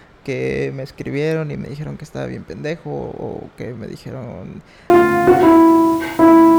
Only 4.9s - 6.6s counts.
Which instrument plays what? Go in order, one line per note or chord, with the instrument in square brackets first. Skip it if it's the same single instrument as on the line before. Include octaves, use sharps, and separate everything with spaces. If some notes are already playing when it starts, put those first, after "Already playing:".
Already playing: [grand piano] F4
F#4
E4
E4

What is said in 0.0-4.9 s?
que me escribieron y me dijeron que estaba bien pendejo o que me dijeron